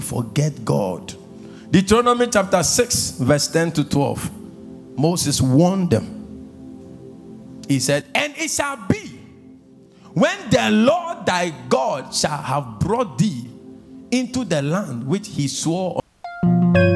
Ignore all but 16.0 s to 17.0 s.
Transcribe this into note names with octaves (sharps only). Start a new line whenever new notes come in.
F5
B2 F3
F3
G2 F4 C#5 G6 G#6 D#7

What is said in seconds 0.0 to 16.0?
forget God. Deuteronomy chapter 6, verse 10 to 12. Moses warned them. He said, And it shall be when the Lord thy God shall have brought thee into the land which he swore